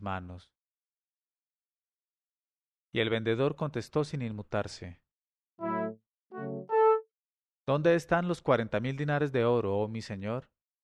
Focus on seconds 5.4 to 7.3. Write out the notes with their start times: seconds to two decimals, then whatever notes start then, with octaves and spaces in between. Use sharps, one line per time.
5.60 A2 F#3 A3 E4
6.33 C#3 F#3 A3 F#4
6.71 A4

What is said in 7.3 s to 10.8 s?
¿Dónde están los cuarenta mil dinares de oro, oh mi señor?